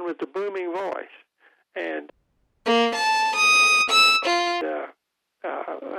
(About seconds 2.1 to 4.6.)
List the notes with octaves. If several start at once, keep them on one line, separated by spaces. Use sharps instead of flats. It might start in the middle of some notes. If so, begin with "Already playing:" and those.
A#3
A5
D#6
E6
F4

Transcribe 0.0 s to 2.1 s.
with the booming voice, and